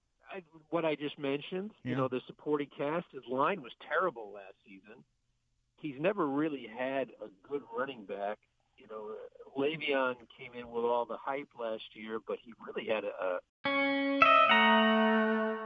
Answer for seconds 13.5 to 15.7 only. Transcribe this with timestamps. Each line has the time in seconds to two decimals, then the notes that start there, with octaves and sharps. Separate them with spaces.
13.65 C#4
14.22 D#5 E5
14.49 A3 F#5 A#5